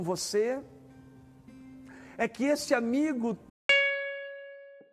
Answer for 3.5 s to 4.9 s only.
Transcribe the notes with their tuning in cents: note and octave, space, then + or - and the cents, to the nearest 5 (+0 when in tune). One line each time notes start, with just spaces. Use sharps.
C#5 +10